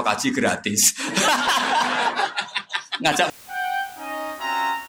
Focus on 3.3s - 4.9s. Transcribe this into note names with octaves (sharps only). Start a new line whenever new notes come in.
F#5 G5
C#4 D#4 D#5
C4 C#4 F4 F#4 E5 A#5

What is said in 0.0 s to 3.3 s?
kaji gratis. Ngajak